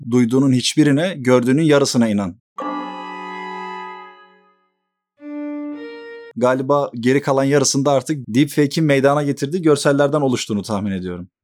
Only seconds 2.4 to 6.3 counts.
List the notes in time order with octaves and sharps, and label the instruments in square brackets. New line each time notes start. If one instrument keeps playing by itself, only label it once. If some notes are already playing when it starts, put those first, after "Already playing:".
[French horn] F#3 [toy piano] D4 C5 D6 [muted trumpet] G#4 [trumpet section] A5 B5
[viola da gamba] D4
A#4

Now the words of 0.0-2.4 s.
Duyduğunun hiçbirine, gördüğünün yarısına inan.